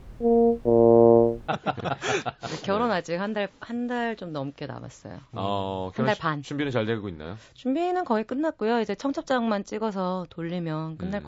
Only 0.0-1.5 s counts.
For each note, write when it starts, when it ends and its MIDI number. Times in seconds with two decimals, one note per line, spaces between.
0.22 0.51 58
0.66 1.34 46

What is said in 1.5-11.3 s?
결혼 아직 한 달 한 달 좀 넘게 남았어요. 어, 한달 결혼 반. 준비는 잘 되고 있나요? 준비는 거의 끝났고요. 이제 청첩장만 찍어서 돌리면 끝날 음.